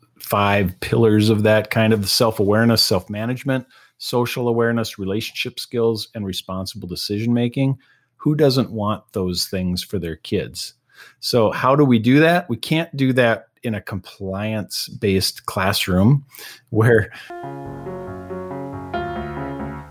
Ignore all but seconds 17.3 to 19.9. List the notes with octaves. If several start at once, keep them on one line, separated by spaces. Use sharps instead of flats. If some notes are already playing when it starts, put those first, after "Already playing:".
Already playing: F4
C#3
F#1
F#3
F#2
F#3
C#3
F#2
D2 F4
D2
C#3
D2